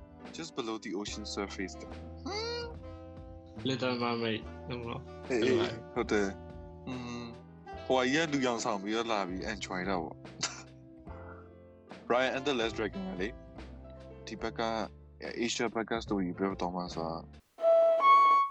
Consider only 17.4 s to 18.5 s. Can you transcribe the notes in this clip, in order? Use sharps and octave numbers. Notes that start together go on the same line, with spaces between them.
E5
C#6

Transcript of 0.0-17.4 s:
just below the ocean surface. Hmm? Little Mermaid. No, no. Hey, hey, ဟုတ်တယ်။ ဟိုအရင်လူရောင်ဆောင်ပြီးတော့လာပြီး enjoy တော့ ဗော Ryan and the Last Dragon ကလေ ဒီဘက်က Asia ဘက်က story ပြောတော့မှဆိုတာ